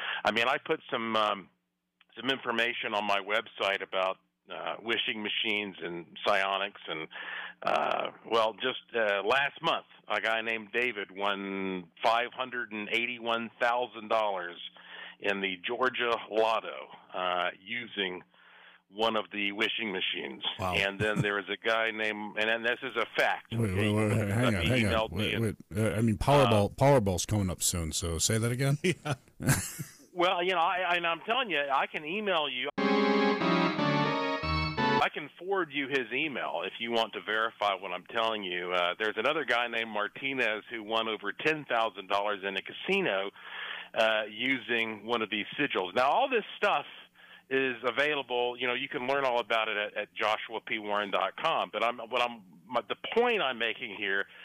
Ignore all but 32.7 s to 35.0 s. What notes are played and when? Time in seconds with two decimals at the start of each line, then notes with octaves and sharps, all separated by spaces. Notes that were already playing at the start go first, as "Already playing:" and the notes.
32.78 G3 G#3 C4 C#4
33.41 F3 G3 C#4 D#4 E4
33.78 D3 F#3 A3 C#4 D4
34.05 C#4 A#4 D#5
34.43 D#2 C#6 E6
34.78 C#3 A3 B3 F#4 A4